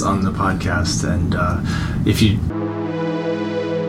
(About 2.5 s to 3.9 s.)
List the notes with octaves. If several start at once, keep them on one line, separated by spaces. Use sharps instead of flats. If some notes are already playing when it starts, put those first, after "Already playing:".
Already playing: G#2 E3
B4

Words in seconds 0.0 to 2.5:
on the podcast. And uh, if you're